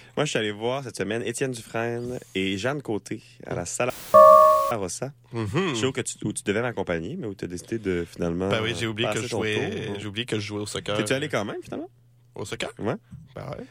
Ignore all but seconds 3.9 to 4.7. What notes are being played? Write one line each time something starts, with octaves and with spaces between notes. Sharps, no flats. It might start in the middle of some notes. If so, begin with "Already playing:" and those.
C#5 D#5 C#6 D6